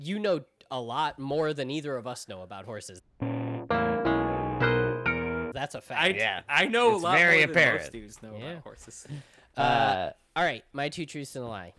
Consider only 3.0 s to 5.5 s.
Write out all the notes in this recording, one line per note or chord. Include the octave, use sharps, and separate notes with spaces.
A#2 C#4
E2 A2 A#3 E4 A#4
B1 G#3 C#4 E4
B2 E4 A#4 C5 D#5 F#6
E2 A#4 F6 C#7 D7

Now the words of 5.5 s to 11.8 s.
That's a fact. I, Yeah. I know It's a lot very more than apparent. most dudes know Yeah. about horses. Uh, All right, my two truths and a lie.